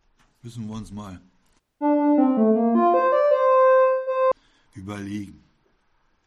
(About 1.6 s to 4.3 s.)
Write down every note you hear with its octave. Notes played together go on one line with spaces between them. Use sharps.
D4
D4
C4
A3
A#3
F4
C5
D5
C5
C5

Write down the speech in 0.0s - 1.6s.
Müssen wir uns mal